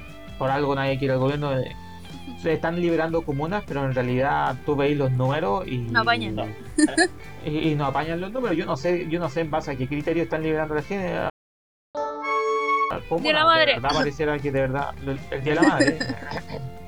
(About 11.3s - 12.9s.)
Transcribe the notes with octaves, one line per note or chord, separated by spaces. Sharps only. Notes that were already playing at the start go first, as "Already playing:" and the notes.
D4 A4
C#6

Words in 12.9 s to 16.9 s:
¿Cómo Día de la madre. De verdad pareciera que de verdad el día de la madre.